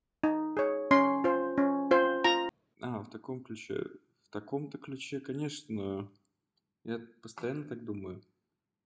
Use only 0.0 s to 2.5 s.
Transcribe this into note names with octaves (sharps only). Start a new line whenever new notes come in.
D#4
G#4 C#5
C#4 C6
F4 C5
C#4
F4 C5
F4 A#5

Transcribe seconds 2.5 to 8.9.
А, в таком ключе. В таком-то ключе, конечно, я постоянно так думаю.